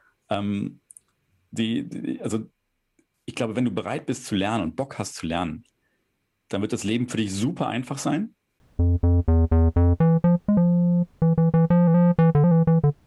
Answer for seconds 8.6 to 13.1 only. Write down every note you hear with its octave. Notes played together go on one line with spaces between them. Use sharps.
F2
F2
E2
E2
F2
E3
F3
G#3
F3
E3
E3
E3
F3
E3
F3
E3
D3
F3
E3
E3
D3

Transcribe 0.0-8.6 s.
Ähm, die, die, also ich glaube, wenn du bereit bist zu lernen und Bock hast zu lernen, dann wird das Leben für dich super einfach sein.